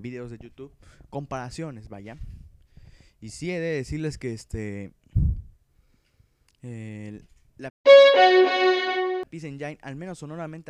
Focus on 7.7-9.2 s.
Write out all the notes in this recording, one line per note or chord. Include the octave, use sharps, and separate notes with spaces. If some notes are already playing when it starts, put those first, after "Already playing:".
C#5
F#4
F#4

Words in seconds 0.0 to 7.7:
videos de YouTube, comparaciones, vaya. Y sí he de decirles que este la